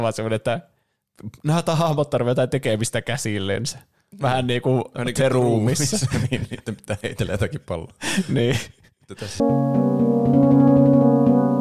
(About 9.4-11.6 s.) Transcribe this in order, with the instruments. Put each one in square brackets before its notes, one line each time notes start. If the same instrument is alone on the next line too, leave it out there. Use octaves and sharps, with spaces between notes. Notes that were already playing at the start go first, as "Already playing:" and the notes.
Already playing: [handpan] A#3 C#4
C#3
G3 B3
A#3
C#3 B3
C#4
B3
C#3 C#4
B3
C#4
C#3 B3
C#4
B3
A#3
G3 B3